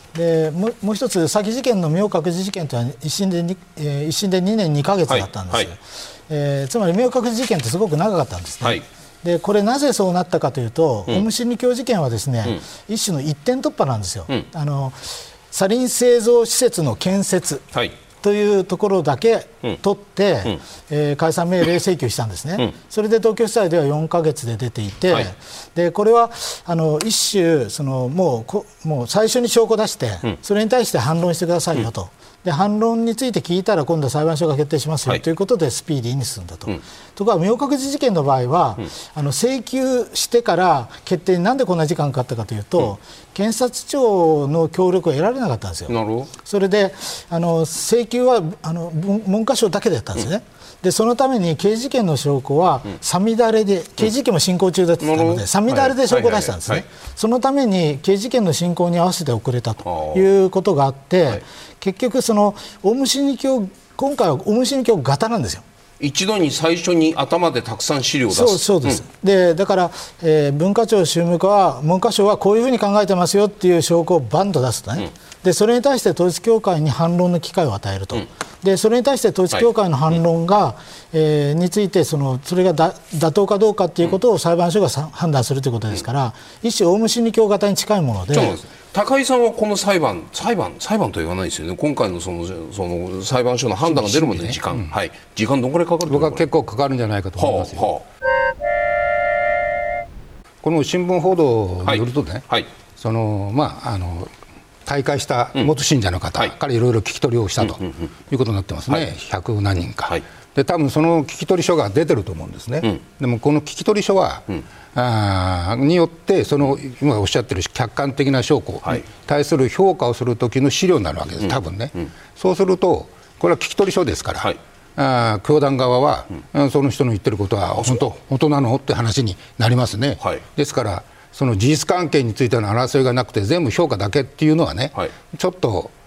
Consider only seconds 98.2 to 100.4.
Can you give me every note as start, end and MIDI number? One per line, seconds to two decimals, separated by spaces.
98.23 98.49 72
98.23 98.49 73
98.23 98.49 82
98.23 98.49 91
98.61 100.00 74
98.61 100.00 75
98.61 100.00 77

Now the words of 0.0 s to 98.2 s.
でもう一つ詐欺事件の明覚寺事件というのは一審で 2,、えー、一審で2年2か月だったんです。よ、えー、つまり明覚寺事件ってすごく長かったんですね、でこれなぜそうなったかというと、うん、オウム真理教事件はですね、うん、一種の一点突破なんですよ、うん、あのサリン製造施設の建設、はいというところだけ取って、うん、えー、解散命令請求したんですね、うん、それで東京地裁では4か月で出ていて、はい、でこれはあの一種そのもうもう最初に証拠出して、うん、それに対して反論してくださいよと。で反論について聞いたら今度は裁判所が決定しますよ、はい、ということでスピーディーに進んだと。うん、ところが明覚寺事件の場合は、うん、あの請求してから決定になんでこんな時間かかったかというと、うん、検察庁の協力を得られなかったんですよ。それであの請求はあの文科省だけでやったんですね。でそのために刑事事件の証拠はさみだれで、刑事事件も進行中だったのでさみだれで証拠を出したんですね、そのために刑事事件の進行に合わせて遅れたということがあって、結局そのオウム真理教今回はオウム真理教型なんですよ。一度に最初に頭でたくさん資料を出す。そうです、うん、でだから、えー、文化庁宗務課は文科省はこういうふうに考えてますよっていう証拠をバンと出すとね、うん、でそれに対して統一教会に反論の機会を与えると、うん、でそれに対して統一教会の反論が、はい、えー、についてそのそれがだ妥当かどうかということを裁判所が判断するということですから、うん、一種オウム真理教型に近いもので。高井さんはこの裁判、裁判、裁判と言わないですよね、今回のそのその裁判所の判断が出るまでの時間、ねうん、はい、時間どのくらいかかる僕は結構かかるんじゃないかと思いますよ、はあはあ、